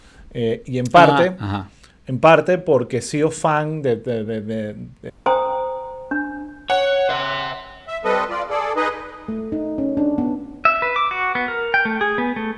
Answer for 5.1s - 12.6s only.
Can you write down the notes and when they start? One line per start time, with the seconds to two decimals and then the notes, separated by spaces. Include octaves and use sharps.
5.26 C5 G5 G#5 A#5 D#6
6.11 D4
6.70 C#5 F#5
7.09 C5 E5
7.88 E5
8.04 G3 C4 A4 B4 D#5
8.30 F4 D5
8.50 G#4 A4 D5
8.76 D#4 G#4 B4 D#5
9.28 A3
9.52 D#4
9.78 C#4
9.97 D4
10.18 B3
10.65 E5
10.82 B4
10.96 D6
11.11 F#4
11.35 B3
11.48 A#4
11.74 G5
11.85 A3
12.01 G#4
12.18 B3
12.36 A3